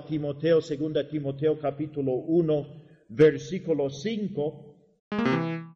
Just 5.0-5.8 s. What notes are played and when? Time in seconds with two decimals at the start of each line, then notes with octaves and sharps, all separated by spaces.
5.12 G#3
5.19 A#3
5.25 C3
5.32 E3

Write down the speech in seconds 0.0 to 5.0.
Timoteo, segunda Timoteo capítulo 1, versículo 5,